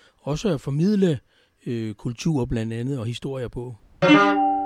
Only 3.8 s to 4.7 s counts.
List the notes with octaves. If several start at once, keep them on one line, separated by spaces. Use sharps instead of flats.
F3
D4
G3